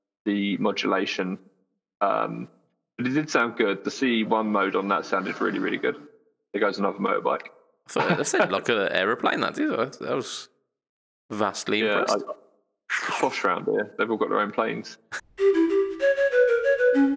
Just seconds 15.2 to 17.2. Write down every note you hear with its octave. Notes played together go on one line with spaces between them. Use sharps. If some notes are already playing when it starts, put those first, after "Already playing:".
G4
E4
G4
C#5
C#5
B4
A#4
C#5
B4
C#4